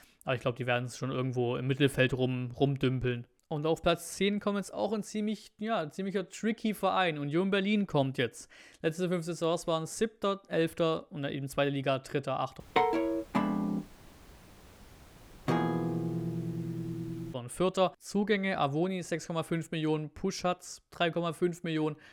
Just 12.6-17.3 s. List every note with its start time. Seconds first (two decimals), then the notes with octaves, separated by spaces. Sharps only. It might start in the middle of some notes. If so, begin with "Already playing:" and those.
12.76 A4 A#4 F#5 B5 C6
12.93 E4 A#4 C#5
13.35 F2 B2 G#3 D4 E5 B5
15.48 B2 E3 F3 A#3 G#4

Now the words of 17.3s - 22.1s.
und 4. Zugänge, Avoni 6,5 Millionen, Puschatz 3,5 Millionen,